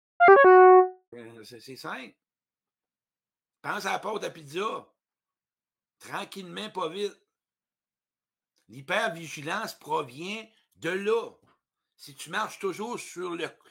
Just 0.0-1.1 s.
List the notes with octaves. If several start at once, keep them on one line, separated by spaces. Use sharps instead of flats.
F5
G4
C#5
F#4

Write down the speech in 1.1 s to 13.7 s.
Euh, c'est simple. Pense à la porte à pizza. Tranquillement, pas vite. L'hypervigilance provient de là. Si tu marches toujours sur le